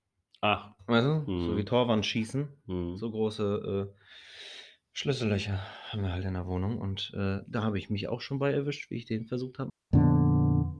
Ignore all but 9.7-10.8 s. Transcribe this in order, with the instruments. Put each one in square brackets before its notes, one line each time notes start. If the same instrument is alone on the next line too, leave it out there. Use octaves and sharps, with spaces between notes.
[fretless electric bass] F2 A#2 D3 B3